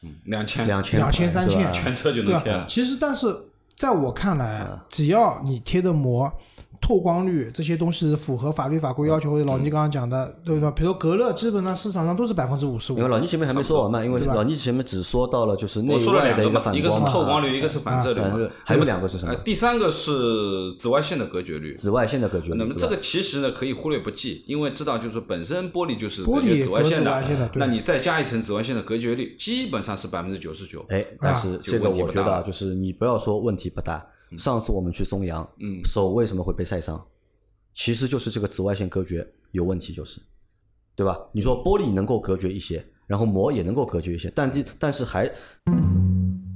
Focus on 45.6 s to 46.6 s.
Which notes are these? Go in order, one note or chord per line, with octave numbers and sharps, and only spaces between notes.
F3
B3
D#3
F#2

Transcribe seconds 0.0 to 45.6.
两千两千两千三千全车就能贴了？。其实但是在我看来，只要你贴的膜。透光率这些东西符合法律法规要求，或者老倪刚刚讲的，对吧？比如说隔热，基本上市场上都是百分之五十五因为。老倪前面还没说完嘛，因为老倪前面只说到了就是内我说了外的一两个嘛，一个是透光率，一个是反射率。还有两个是什么呃，？第三个是紫外线的隔绝率。紫外线的隔绝率。那么这个其实呢可以忽略不计，因为知道就是本身玻璃就是玻璃隔绝紫外线隔紫外线的那你再加一层紫外线的隔绝率，基本上是百分之九十九。哎，但是这个我觉得就是你不要说问题不大。上次我们去松阳，嗯，手为什么会被晒伤？其实就是这个紫外线隔绝有问题，就是，对吧？你说玻璃能够隔绝一些，然后膜也能够隔绝一些，但第但是还